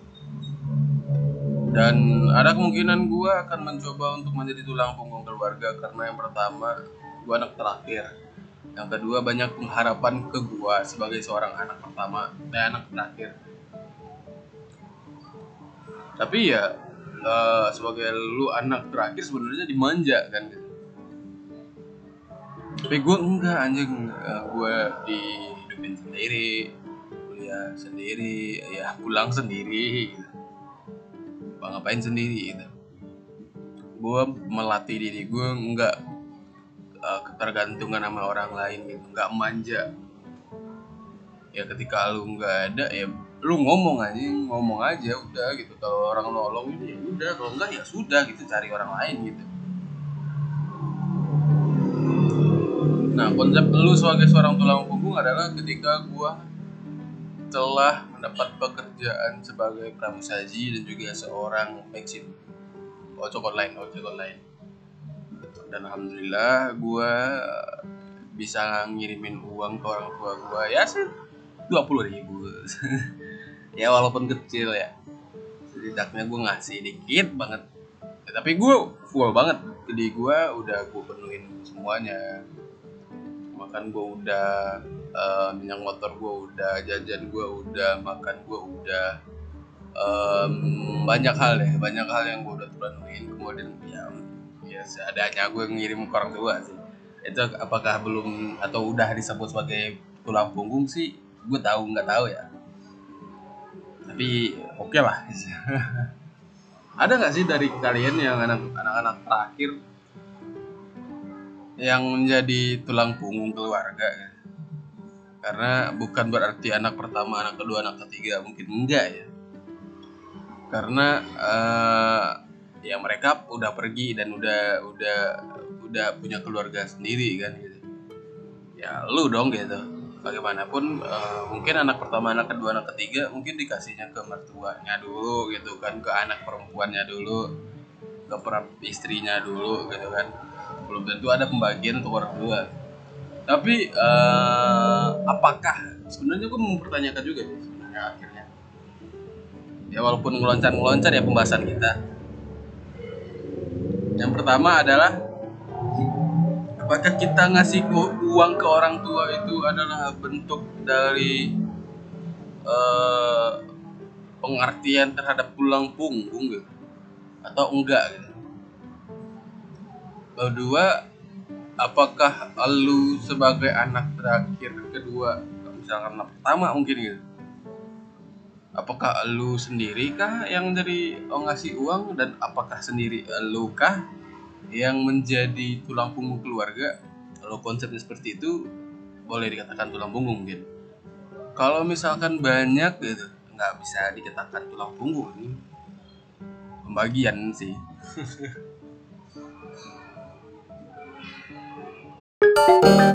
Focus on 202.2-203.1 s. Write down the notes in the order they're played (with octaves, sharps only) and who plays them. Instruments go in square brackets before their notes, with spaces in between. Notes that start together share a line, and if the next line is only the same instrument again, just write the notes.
[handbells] G#4 G#6
[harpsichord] D5 [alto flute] A5 [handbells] F6
[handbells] F#4 F5
[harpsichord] D#2 G3 [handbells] A#4 [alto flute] G5
[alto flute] G5 [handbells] D#6 G6 A6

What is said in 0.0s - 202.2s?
dan ada kemungkinan gue akan mencoba untuk menjadi tulang punggung keluarga karena yang pertama gue anak terakhir. Yang kedua banyak pengharapan ke gue sebagai seorang anak pertama dan anak terakhir. Tapi ya uh, sebagai lu anak terakhir sebenarnya dimanja kan? Tapi gue enggak anjing. Uh, gue di hidupin sendiri kuliah sendiri ya pulang sendiri gitu. ngapain sendiri gitu. Gue melatih diri gue nggak uh, ketergantungan sama orang lain gitu. Nggak manja. Ya ketika lu nggak ada ya lu ngomong aja ngomong aja udah gitu. Kalau orang nolong ya udah. Kalau enggak ya sudah gitu. Cari orang lain gitu konsep lu sebagai seorang tulang punggung adalah ketika gua telah mendapat pekerjaan sebagai pramusaji dan juga seorang vaksin ojek online, ojek online. Dan alhamdulillah gua bisa ngirimin uang ke orang tua gua. Ya sih dua puluh ribu. Ya walaupun kecil ya. Setidaknya gue ngasih dikit banget. Ya, tapi gue full banget. Jadi gue udah gue penuhin semuanya makan gue udah uh, minyak motor gue udah jajan gue udah makan gue udah. Um, banyak hal ya banyak hal yang gue udah penuhin kemudian ya ya seadanya gue ngirim ke orang tua sih. Itu apakah belum atau udah disebut sebagai tulang punggung sih gue tahu nggak tahu ya. Tapi oke okay lah. Ada nggak sih dari kalian yang anak-anak terakhir yang menjadi tulang punggung keluarga. Ya. karena bukan berarti anak pertama anak kedua anak ketiga mungkin enggak ya. Karena uh, ya mereka udah pergi dan udah udah udah punya keluarga sendiri kan gitu. Ya lu dong gitu. Bagaimanapun uh, mungkin anak pertama anak kedua anak ketiga mungkin dikasihnya ke mertuanya dulu gitu kan ke anak perempuannya dulu ke istrinya dulu gitu kan. Belum tentu ada pembagian untuk orang tua. Tapi uh, apakah sebenarnya gue mempertanyakan juga sih sebenarnya akhirnya. Ya walaupun ngeloncat ngeloncat ya pembahasan kita. Yang pertama adalah apakah kita ngasih uang ke orang tua itu adalah bentuk dari uh, pengertian terhadap tulang punggung gitu atau enggak gitu. Kedua apakah lu sebagai anak terakhir kedua misalkan anak pertama mungkin gitu? Apakah lu sendiri kah yang dari oh, ngasih uang? Dan apakah sendiri lu kah yang menjadi tulang punggung keluarga? Kalau konsepnya seperti itu boleh dikatakan tulang punggung mungkin. Kalau misalkan banyak gitu nggak bisa dikatakan tulang punggung pembagian sih.